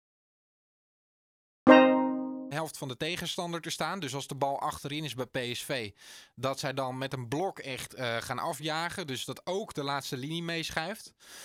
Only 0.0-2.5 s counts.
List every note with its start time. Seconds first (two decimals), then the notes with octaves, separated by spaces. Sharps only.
1.67 C4 D#4 C5 D#5 A#5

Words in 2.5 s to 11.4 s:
helft van de tegenstander te staan. Dus als de bal achterin is bij PSV, dat zij dan met een blok echt uh, gaan afjagen. Dus dat ook de laatste linie meeschuift.